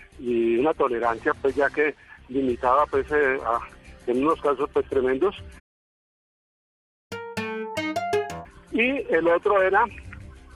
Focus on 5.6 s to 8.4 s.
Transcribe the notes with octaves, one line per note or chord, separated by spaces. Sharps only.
A#4
A3
D#4
F5
G#4
E2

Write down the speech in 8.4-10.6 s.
y el otro era